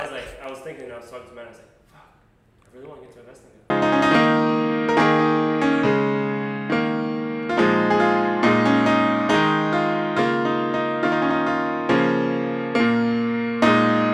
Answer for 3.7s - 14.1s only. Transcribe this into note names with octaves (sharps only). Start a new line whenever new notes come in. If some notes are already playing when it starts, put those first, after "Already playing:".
Already playing: C#3 F3 G#3 C#4 D#4 F4 G#4
D#4
C#4
D#4
D#3 A#3
A#4
D#3 A#3 G#4
D#4
C#4
C#3 G#3
D#3 A#3
F4
A#2 F3 G#3 D#4
G#4
F4
A#2 G#3 D#4
C#4
D#4
D#3 G#3 D#4
F4
C#3 A#3 F4
D#4
D#4
D#3 A#3 F4
D#4
C#4
D#4
F4
C#3 F3 A#3 C#4
A#2 A#3
A#2 G#3 D#4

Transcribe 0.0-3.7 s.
I was like, I was thinking, I was talking to man, I was like, fuck, I really want to get into investing.